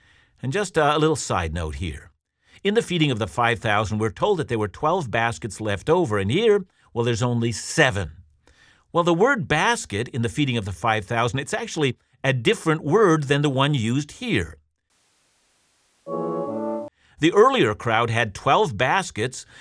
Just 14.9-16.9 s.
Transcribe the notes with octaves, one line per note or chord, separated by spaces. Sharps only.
E3 F3 A#3 G#4 C#5
A2 D4